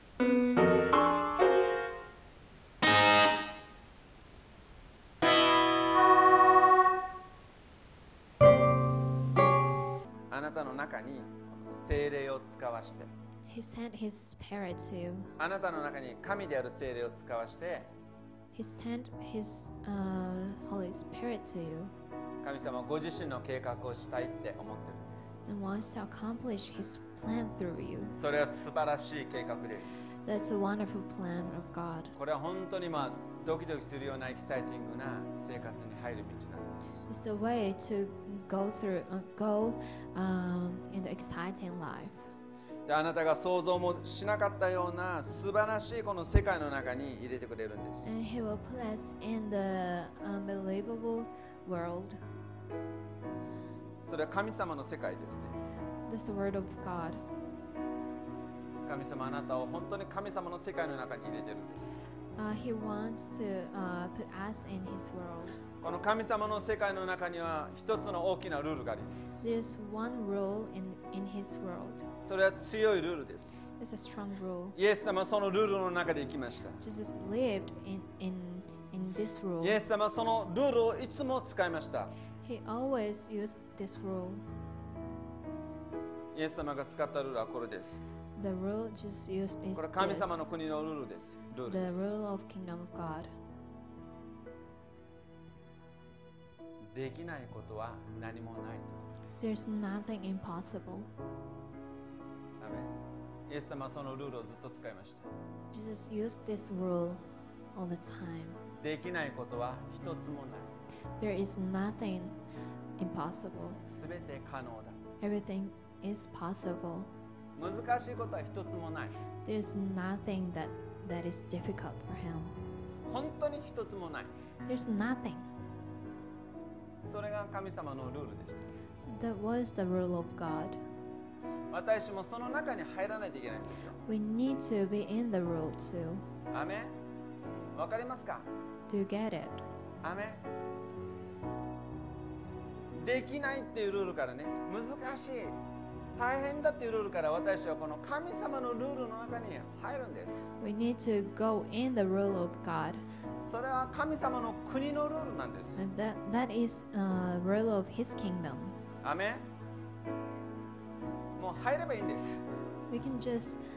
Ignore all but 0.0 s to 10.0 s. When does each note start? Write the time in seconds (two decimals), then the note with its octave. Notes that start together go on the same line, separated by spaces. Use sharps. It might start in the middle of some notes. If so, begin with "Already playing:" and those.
0.20 B3
0.57 F2 F#4 A4 A#4 D#5
0.92 D4 G#4 C6 C#6 E6
1.39 F4 F#4 G#4 A#4 C5
2.83 D#4 G#4
5.22 B2 B3 E4
5.94 F#4
8.41 C3 F#3 A#3 G4 C5 D5
9.36 G4 G#4 C#5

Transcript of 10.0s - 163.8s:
あなたの中に精霊を使わして He sent His Spirit to you. あなたの中に神である精霊を使わして He sent His uh, Holy Spirit to you 神様はご自身の計画をしたいって思ってるんです and wants to accomplish His plan through you. それは素晴らしい計画です That's a wonderful plan of God. これは本当にまあ ドキドキするようなエキサイティングな生活に入る道なんです It's the way to go through, uh, go um, in the exciting life. であなたが想像もしなかったような素晴らしいこの世界の中に入れてくれるんです And He will us in the unbelievable world. それは神様の世界ですね That's the word of God. 神様あなたを本当に神様の世界の中に入れてるんです Uh, he wants to uh, put us in His world. この神様の世界の中には一つの大きなルールがあります There's one rule in, in His world. それは強いルールです It's a strong rule. イエス様はそのルールの中で生きました Jesus lived in, in, in this rule. イエス様はそのルールをいつも使いました He always used this rule. イエス様が使ったルールはこれです The rule just used is これは神 this, 様の国のルールですルール the です rule of kingdom of God. できないことは何もないという ことです There's nothing impossible. アメンイエス様はそのルールをずっと使いました Jesus used this rule all the time. できないことは一つもない There is nothing impossible. すべて可能だ Everything is possible. 難しいことは一つもない There's nothing that, that is difficult for him. 本当に一つもない There's nothing. それが神様のルールでした That was the rule of God. 私もその中に入らないといけないんですよ We need to be in the rule too. アメンわかりますか Do you get it? アメンできないっていうルールからね難しい 大変だっていうルールから私はこの神様のルールの中に入るんです We need to go in the rule of God. それは神様の国のルールなんです that, that is uh, rule of His kingdom. アメンもう入ればいいんです We can just